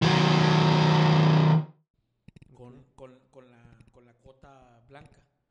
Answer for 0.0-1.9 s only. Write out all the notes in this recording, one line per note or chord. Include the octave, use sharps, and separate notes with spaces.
D#3 F#3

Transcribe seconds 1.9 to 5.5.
con, con, con la, con la cota blanca